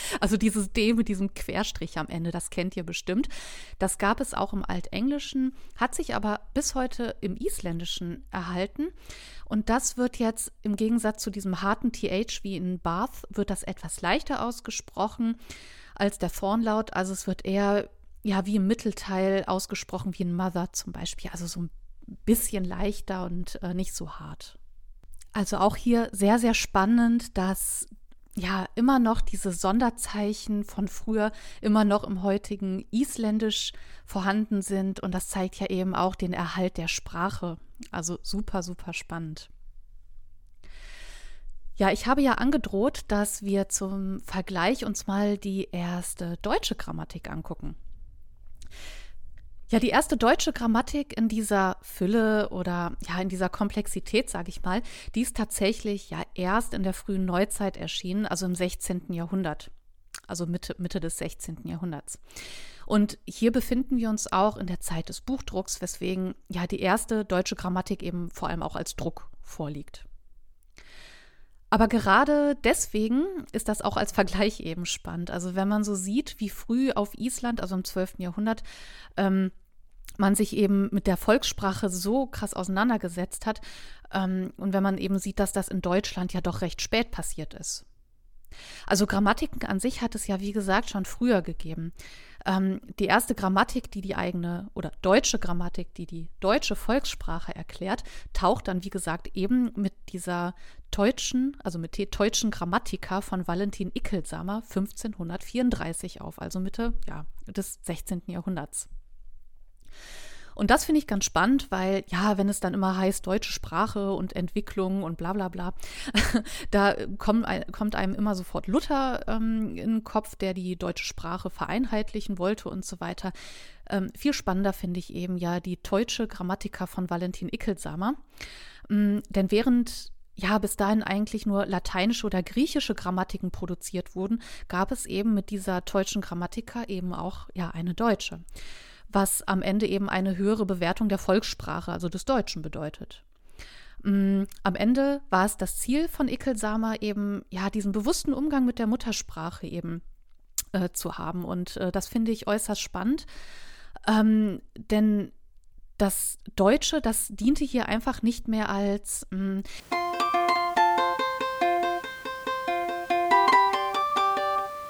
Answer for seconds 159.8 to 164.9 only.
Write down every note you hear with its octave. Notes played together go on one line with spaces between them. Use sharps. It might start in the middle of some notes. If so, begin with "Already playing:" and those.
F4 C6
C5
D6
F4
C6
F4
F4 A5
C5
C5
C5
F4
C5
C5
C5
C5
F4
C5
F4
G4 B5
C6
G4 B5
D5 C6
D5 D6
G4 D6
D5
D5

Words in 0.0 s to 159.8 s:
Also dieses D mit diesem Querstrich am Ende, das kennt ihr bestimmt. Das gab es auch im Altenglischen, hat sich aber bis heute im Isländischen erhalten. Und das wird jetzt im Gegensatz zu diesem harten TH wie in Bath, wird das etwas leichter ausgesprochen als der Vornlaut. Also es wird eher ja, wie im Mittelteil ausgesprochen, wie in Mother zum Beispiel. Also so ein bisschen leichter und äh, nicht so hart. Also auch hier sehr, sehr spannend, dass ja immer noch diese Sonderzeichen von früher immer noch im heutigen Isländisch vorhanden sind. Und das zeigt ja eben auch den Erhalt der Sprache. Also super, super spannend. Ja, ich habe ja angedroht, dass wir zum Vergleich uns mal die erste deutsche Grammatik angucken. Ja, die erste deutsche Grammatik in dieser Fülle oder ja in dieser Komplexität, sage ich mal, die ist tatsächlich ja erst in der frühen Neuzeit erschienen, also im 16. Jahrhundert, also Mitte, Mitte des 16. Jahrhunderts. Und hier befinden wir uns auch in der Zeit des Buchdrucks, weswegen ja die erste deutsche Grammatik eben vor allem auch als Druck vorliegt. Aber gerade deswegen ist das auch als Vergleich eben spannend. Also wenn man so sieht, wie früh auf Island, also im 12. Jahrhundert, ähm, man sich eben mit der Volkssprache so krass auseinandergesetzt hat ähm, und wenn man eben sieht, dass das in Deutschland ja doch recht spät passiert ist. Also Grammatiken an sich hat es ja, wie gesagt, schon früher gegeben. Ähm, die erste Grammatik, die die eigene oder deutsche Grammatik, die die deutsche Volkssprache erklärt, taucht dann, wie gesagt, eben mit dieser deutschen, also mit der deutschen Grammatika von Valentin Ickelsamer 1534 auf, also Mitte ja, des 16. Jahrhunderts. Und das finde ich ganz spannend, weil ja, wenn es dann immer heißt deutsche Sprache und Entwicklung und bla bla bla, da kommt, kommt einem immer sofort Luther ähm, in den Kopf, der die deutsche Sprache vereinheitlichen wollte und so weiter. Ähm, viel spannender finde ich eben ja die deutsche Grammatika von Valentin Ickelsamer. Ähm, denn während ja, bis dahin eigentlich nur lateinische oder griechische Grammatiken produziert wurden, gab es eben mit dieser deutschen Grammatika eben auch ja eine deutsche was am Ende eben eine höhere Bewertung der Volkssprache, also des Deutschen, bedeutet. Mm, am Ende war es das Ziel von Ickelsamer eben, ja, diesen bewussten Umgang mit der Muttersprache eben äh, zu haben. Und äh, das finde ich äußerst spannend, ähm, denn das Deutsche, das diente hier einfach nicht mehr als mh, mm,